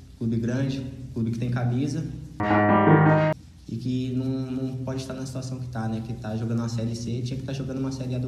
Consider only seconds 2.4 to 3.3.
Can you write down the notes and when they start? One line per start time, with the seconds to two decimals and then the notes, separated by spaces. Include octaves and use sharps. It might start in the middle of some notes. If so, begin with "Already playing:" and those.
Already playing: G#2
2.50 G#2
2.69 G3
2.87 D#3
3.06 D#4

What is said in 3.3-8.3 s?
e que não, não pode estar na situação que está, né? Que está jogando uma Série C tinha que estar tá jogando uma Série A do